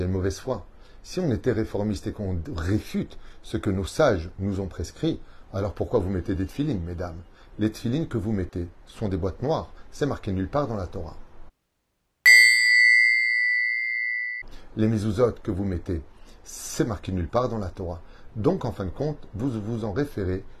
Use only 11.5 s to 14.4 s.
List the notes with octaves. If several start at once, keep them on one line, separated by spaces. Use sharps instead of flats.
B6 C7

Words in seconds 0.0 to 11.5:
a une mauvaise foi. Si on était réformiste et qu'on réfute ce que nos sages nous ont prescrit, alors pourquoi vous mettez des tefilines, mesdames? Les tfilines que vous mettez sont des boîtes noires. C'est marqué nulle part dans la Torah.